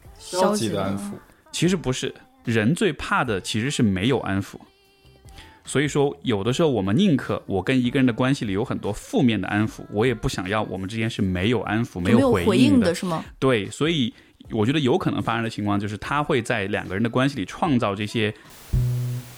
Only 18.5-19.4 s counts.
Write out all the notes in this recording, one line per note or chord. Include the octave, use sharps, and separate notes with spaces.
B2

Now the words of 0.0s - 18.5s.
消极的安抚。其实不是，人最怕的其实是没有安抚。所以说，有的时候我们宁可我跟一个人的关系里有很多负面的安抚，我也不想要我们之间是没有安抚、没有回回应的。是吗？对，所以我觉得有可能发生的情况就是，他会在两个人的关系里创造这些